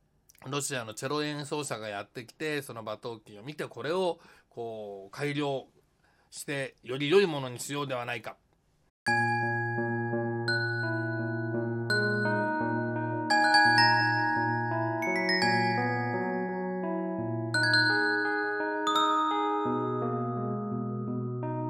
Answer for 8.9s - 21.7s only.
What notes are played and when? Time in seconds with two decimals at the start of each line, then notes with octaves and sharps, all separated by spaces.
9.06 A#2 G#5 G#6
9.43 A#2
9.78 A#2
10.13 A#2
10.48 A#2 F#6
10.83 E4
11.19 A#2
11.54 A#2
11.90 G#3 F#6
12.25 D#4
12.60 A#2
12.96 D#4
13.30 D#4 G#5 G#6
13.44 F#6
13.54 G#5 G#6
13.65 A#2
13.78 A#5 A#6
14.01 D#4
14.36 A#2
14.71 E4
15.02 F#3 C#7
15.16 B6
15.29 A#6
15.42 A#2 G#5 G#6
15.78 B3
16.13 F#3
16.49 F#3
16.84 E4
17.19 A#2
17.54 D#4 F#6
17.63 G#6
17.74 F#6
17.90 G#4
18.25 G#4
18.60 D#4
18.87 D#6
18.95 D#4 E6
19.31 G#4
19.65 B2
20.02 A#3
20.37 G#3
20.72 B2
21.07 B2
21.43 D#4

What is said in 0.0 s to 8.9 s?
ロシアのチェロ演奏者がやってきて、その馬頭琴を見て、これを、こう、改良して、より良いものにしようではないか。